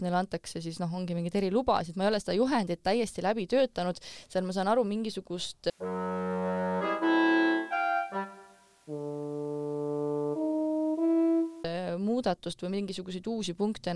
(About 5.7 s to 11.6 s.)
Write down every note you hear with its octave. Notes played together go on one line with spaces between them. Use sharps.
F#2 F#3
G3 G#3 C4 E4 G#4
F#3 A3 C4 E4
F5 G5
G3
D3
D#4
E4